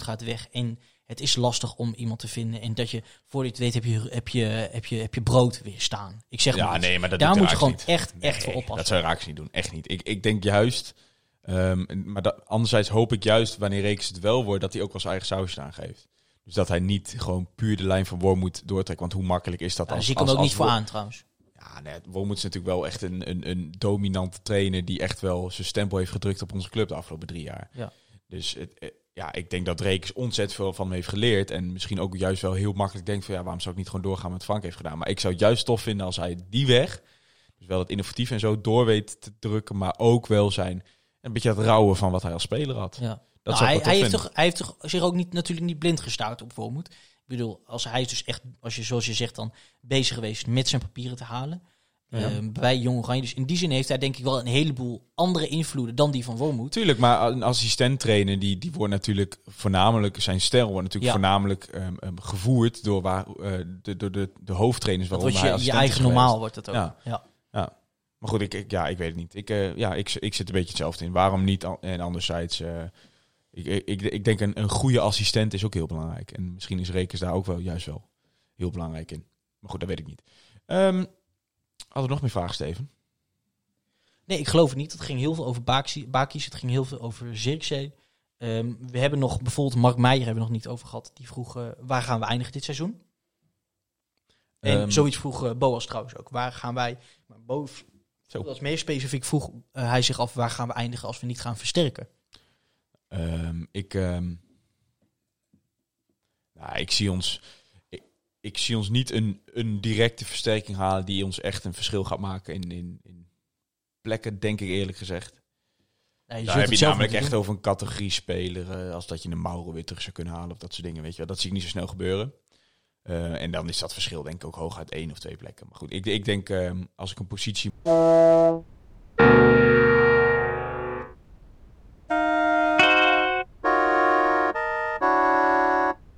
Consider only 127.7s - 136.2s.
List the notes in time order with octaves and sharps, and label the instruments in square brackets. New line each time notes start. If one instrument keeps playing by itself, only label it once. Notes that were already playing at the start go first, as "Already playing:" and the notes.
[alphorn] E3 [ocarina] E5
[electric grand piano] D2 B2 [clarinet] A#4
[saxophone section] D#4 D#5 F5
[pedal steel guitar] F#4 C5
[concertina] D#4 F4 F#4 A#4 C#5
A#4 D#5 A5
D4 E4 F#4 C#5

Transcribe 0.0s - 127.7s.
gaat weg en het is lastig om iemand te vinden. En dat je, voor je het weet, heb je, heb je, heb je, heb je brood weer staan. Ik zeg Ja, maar nee, maar dat Daar moet je gewoon niet. echt, echt voor oppassen. Dat zou Raaks niet doen. Echt niet. Ik, ik denk juist... ehm, maar da- anderzijds hoop ik juist, wanneer Rekens het wel wordt, dat hij ook wel zijn eigen sausje aangeeft. Dus dat hij niet gewoon puur de lijn van Wormoed doortrekt. Want hoe makkelijk is dat Daar als, zie ik hem ook als niet voor aan trouwens. Ja, nee, Wormoed is natuurlijk wel echt een, een, een dominante trainer die echt wel zijn stempel heeft gedrukt op onze club de afgelopen drie jaar. Ja. Dus het, eh, ja, ik denk dat Reeks ontzettend veel van me heeft geleerd. En misschien ook juist wel heel makkelijk denkt van ja, waarom zou ik niet gewoon doorgaan met wat Frank heeft gedaan. Maar ik zou het juist tof vinden als hij die weg, dus wel het innovatief en zo, door weet te drukken. Maar ook wel zijn, een beetje het rouwen van wat hij als speler had. Ja. Dat Nou, hij, heeft toch, hij heeft toch zich ook niet, natuurlijk niet blind gestaard op Wormoed. Ik bedoel, als hij is dus echt, als je zoals je zegt dan, bezig geweest met zijn papieren te halen. Ja. Ehm, bij Jong Oranje. Dus in die zin heeft hij denk ik wel een heleboel andere invloeden dan die van Wormoed. Tuurlijk, maar een assistent trainer die, die wordt natuurlijk voornamelijk, zijn stijl wordt natuurlijk Ja. voornamelijk ehm, ehm, gevoerd door, waar, eh, de, door de, de hoofdtrainers Dat wordt je, hij je eigen normaal wordt het ook. Ja. Ja. Ja. Maar goed, ik, ik, ja, ik weet het niet. Ik, eh, ja, ik, ik zit een beetje hetzelfde in. Waarom niet? En anderzijds, eh, ik, ik, denk een, een goede assistent is ook heel belangrijk. En misschien is Rekens daar ook wel juist wel heel belangrijk in. Maar goed, dat weet ik niet. Ehm hadden we nog meer vragen, Steven? Nee, ik geloof het niet. Het ging heel veel over. Bakies het ging heel veel over Zirkzee. Ehm, we hebben nog bijvoorbeeld Mark Meijer hebben we nog niet over gehad. Die vroeg eh, waar gaan we eindigen dit seizoen? En Ehm, zoiets vroeg eh, Boas trouwens ook. Waar gaan wij... Maar Bo, Zo. meer specifiek vroeg eh, hij zich af waar gaan we eindigen als we niet gaan versterken. Ehm, ik, ehm, nou, ik zie ons, ik, ik zie ons niet een, een directe versterking halen die ons echt een verschil gaat maken in, in, in plekken, denk ik eerlijk gezegd. Nee, je Daar heb het je namelijk echt over een categorie speler, eh, als dat je een Mauro weer terug zou kunnen halen of dat soort dingen, weet je wel. Dat zie ik niet zo snel gebeuren. Eh, en dan is dat verschil denk ik ook hooguit één of twee plekken. Maar goed, ik, ik denk, ehm, als ik een positie